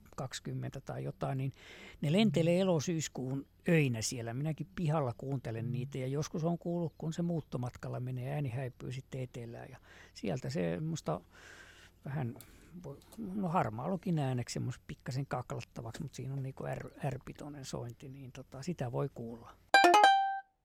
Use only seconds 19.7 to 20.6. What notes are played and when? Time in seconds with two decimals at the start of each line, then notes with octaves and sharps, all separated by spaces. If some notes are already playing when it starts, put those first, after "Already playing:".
19.74 G5
19.84 F4
19.94 G#4
20.04 G5